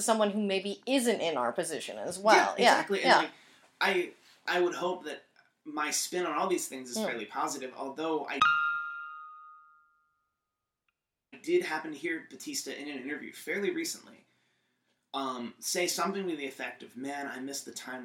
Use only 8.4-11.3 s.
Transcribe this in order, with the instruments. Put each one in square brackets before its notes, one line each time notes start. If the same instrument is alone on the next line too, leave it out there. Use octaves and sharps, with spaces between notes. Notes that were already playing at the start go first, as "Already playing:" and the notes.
[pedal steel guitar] D#6 F6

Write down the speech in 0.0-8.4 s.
someone who maybe isn't in our position as well. yeah, Yeah, exactly. yeah, And like, I I would hope that my spin on all these things is Mm. fairly positive. Although I